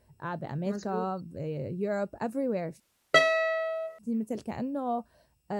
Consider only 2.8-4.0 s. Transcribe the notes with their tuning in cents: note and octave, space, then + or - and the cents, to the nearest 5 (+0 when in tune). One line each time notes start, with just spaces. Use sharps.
E5 -30